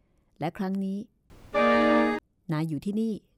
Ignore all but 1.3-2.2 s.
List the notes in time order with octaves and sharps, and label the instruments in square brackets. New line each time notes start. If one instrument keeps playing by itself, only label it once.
[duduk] A#3 [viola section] D#4 [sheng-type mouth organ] G#4 [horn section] D5